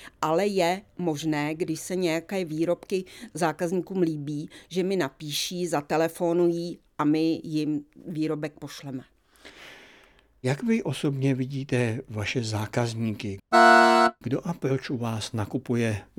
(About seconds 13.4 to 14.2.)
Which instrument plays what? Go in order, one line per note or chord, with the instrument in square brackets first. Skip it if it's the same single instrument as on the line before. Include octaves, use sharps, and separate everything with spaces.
[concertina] A#3 F4 E5 F#5 E6 F#6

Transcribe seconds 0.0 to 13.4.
ale je možné, když se nějaké výrobky zákazníkům líbí, že mi napíší, zatelefonují a my jim výrobek pošleme. Jak vy osobně vidíte vaše zákazníky?